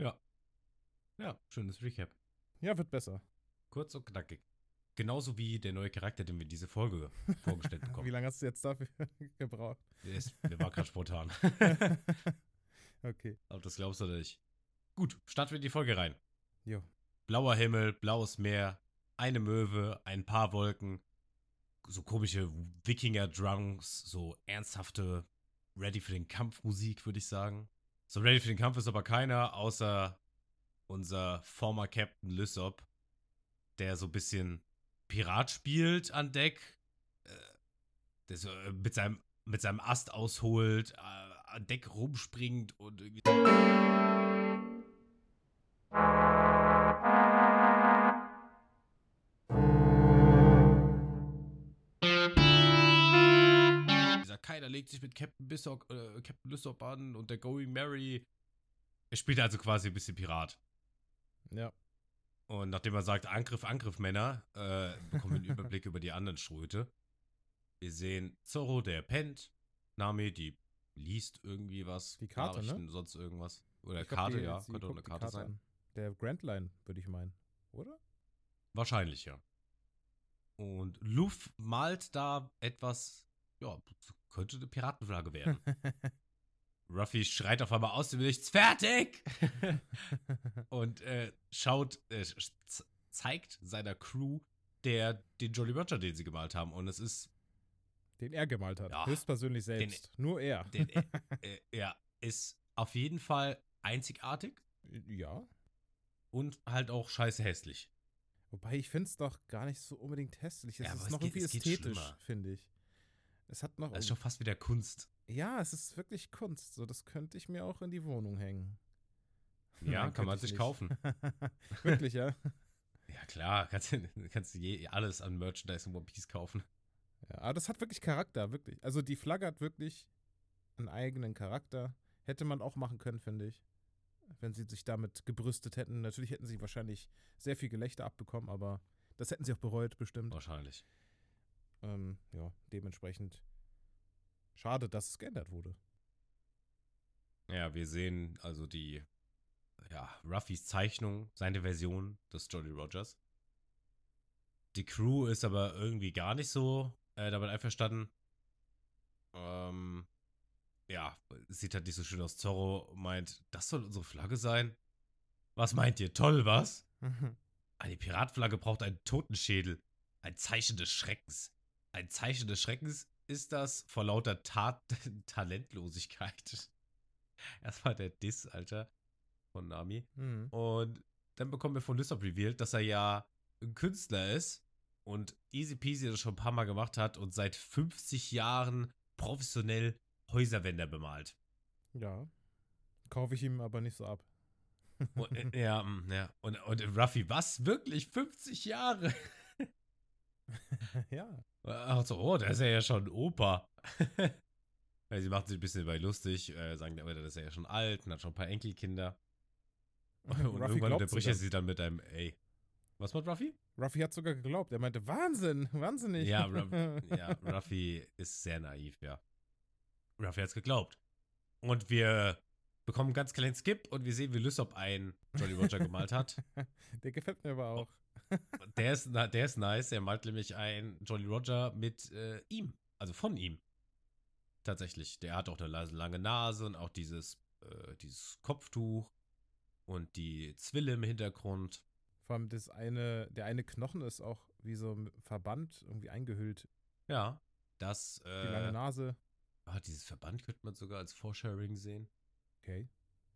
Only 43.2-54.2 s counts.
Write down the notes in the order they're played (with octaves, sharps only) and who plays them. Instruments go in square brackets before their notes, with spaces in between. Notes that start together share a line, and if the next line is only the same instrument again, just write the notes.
[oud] A#3 C#4 B4
[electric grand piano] G3 A3 E6
[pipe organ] D2 E3 G#3
G#3 A#3 B3
[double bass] C2 D3
[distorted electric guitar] F3
[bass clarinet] A#2 [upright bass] D3 [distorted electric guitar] E4
[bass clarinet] F4
[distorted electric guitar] G3 [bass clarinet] C#4